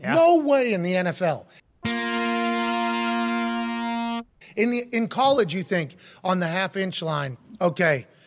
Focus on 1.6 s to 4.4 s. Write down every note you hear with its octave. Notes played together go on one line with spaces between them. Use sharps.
A#3 F4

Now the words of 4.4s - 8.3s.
In the in college, you think on the half inch line, okay,